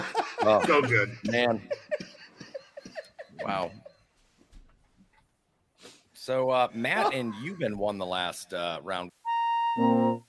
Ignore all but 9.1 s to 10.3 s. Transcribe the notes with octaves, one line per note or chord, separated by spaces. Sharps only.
A#5
A#2 A#3 C4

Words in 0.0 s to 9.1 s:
oh, so good. man. Wow. So uh, Matt and Euban won the last uh, round.